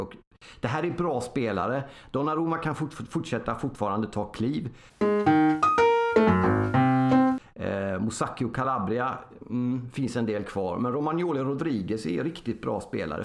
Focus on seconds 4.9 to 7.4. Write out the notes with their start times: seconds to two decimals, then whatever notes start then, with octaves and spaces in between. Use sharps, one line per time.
5.01 G#3
5.26 D#3
5.63 D#6
5.78 A#4
6.16 A3
6.27 F#2
6.44 G#1
6.74 C3
7.11 C4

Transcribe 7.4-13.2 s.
Eh, och Calabria mm, finns en del kvar. Men Romagnoli Rodriguez är riktigt bra spelare.